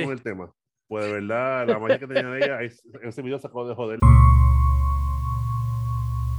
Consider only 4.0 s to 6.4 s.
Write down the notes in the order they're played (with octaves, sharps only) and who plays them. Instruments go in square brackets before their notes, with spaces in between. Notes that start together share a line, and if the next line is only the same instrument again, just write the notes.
[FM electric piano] C#2 A#2 C6 C#6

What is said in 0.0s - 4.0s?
con el tema. Pues de verdad, la magia que tenía de ella, es- ese video sacó de joder